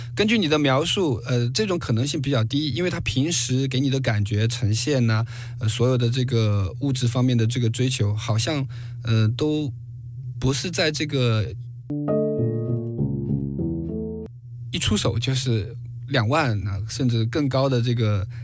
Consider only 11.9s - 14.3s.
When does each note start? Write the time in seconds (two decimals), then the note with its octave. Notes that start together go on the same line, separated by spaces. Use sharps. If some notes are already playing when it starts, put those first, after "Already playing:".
Already playing: D3
12.08 A3 D#5
12.38 A#2
12.68 A#2
12.98 C#2
13.29 C#2
13.59 E2
13.89 A3